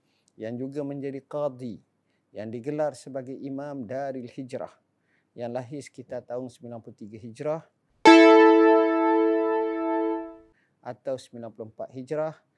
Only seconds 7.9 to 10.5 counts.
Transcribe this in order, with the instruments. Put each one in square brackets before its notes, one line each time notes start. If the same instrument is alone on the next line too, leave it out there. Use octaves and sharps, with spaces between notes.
[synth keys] E4 A4